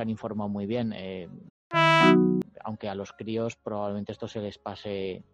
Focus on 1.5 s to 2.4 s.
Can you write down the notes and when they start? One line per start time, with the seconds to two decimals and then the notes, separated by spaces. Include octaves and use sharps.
1.73 D#3 E4
2.00 F#3 B3 D#4 F#4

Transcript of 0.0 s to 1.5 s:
han informado muy bien, eh,